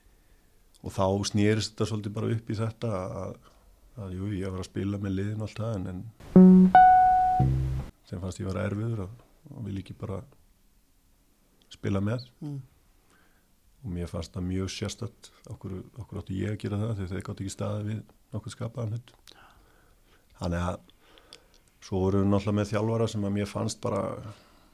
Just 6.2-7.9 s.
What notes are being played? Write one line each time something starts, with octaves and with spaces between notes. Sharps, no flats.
F#3
F#5
C2